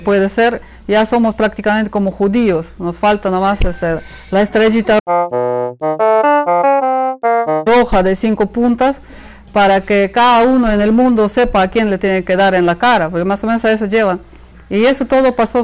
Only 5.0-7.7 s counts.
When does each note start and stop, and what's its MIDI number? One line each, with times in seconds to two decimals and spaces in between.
5.08 5.23 53
5.32 5.67 47
5.82 5.93 51
5.99 6.21 57
6.23 6.40 62
6.47 6.59 53
6.63 6.77 61
6.82 7.10 60
7.24 7.42 58
7.47 7.59 51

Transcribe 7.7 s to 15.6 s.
roja de cinco puntas para que cada uno en el mundo sepa a quién le tiene que dar en la cara, porque más o menos a eso llevan. Y eso todo pasó